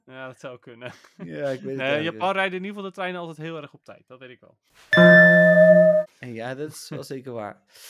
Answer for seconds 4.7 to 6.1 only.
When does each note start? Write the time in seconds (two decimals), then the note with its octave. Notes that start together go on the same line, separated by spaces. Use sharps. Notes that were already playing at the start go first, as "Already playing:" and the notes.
4.93 F3 D#5 A6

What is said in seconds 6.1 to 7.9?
En ja, dat is wel zeker waar.